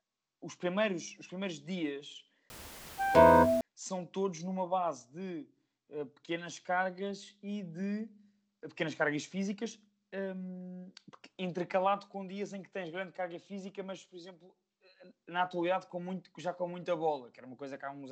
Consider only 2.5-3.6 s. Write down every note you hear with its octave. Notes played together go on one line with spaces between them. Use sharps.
G5
E2 D#4 B4 C5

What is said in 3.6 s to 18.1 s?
são todos numa base de uh, pequenas cargas e de uh, pequenas cargas físicas um, intercalado com dias em que tens grande carga física, mas, por exemplo, na atualidade com muito, já com muita bola, que era uma coisa que há uns